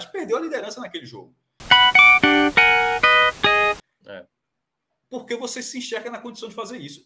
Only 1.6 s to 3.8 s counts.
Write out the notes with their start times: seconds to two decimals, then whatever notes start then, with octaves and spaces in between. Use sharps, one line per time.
1.71 F#5 B5
1.95 F#5 D6
2.23 D4 G4 F#5
2.57 A#4 F#5 G#5
3.03 B4 D#5
3.44 G#4 D#5